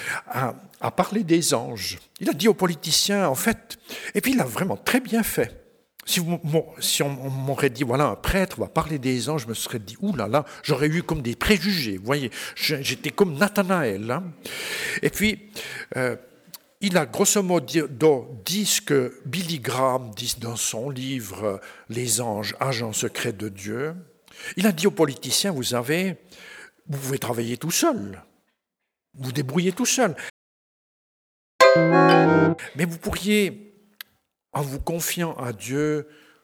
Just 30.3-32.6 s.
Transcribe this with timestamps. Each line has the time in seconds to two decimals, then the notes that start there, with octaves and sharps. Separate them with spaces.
31.61 G4 C5 C#5 E5
31.75 E3
31.92 C#4 F#4 G#5
32.09 B4 G5
32.25 G2 D#4 A#4